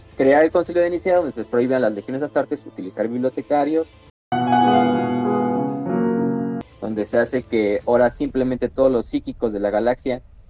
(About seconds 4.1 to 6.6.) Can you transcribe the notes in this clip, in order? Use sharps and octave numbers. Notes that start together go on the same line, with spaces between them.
B2 F#5
G#5
F#5
G#3 B3 F#5
F5
B2
G#3 B3
C#3
F#3 A#3
C#3